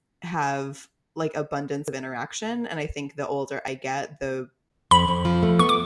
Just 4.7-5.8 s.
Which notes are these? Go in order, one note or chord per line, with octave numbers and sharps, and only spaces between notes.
F2 B5
F2
F3
A3
B3 C#6
D6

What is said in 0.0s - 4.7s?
have like abundance of interaction. And i think the older i get the